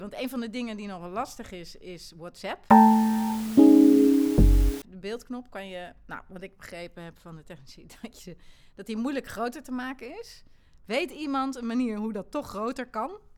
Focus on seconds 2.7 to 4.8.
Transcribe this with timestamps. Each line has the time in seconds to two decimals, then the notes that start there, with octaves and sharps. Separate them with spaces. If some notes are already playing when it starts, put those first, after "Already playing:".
2.71 A3 G5 A5 A#5
3.57 C#4 D#4 G#4
4.38 F#1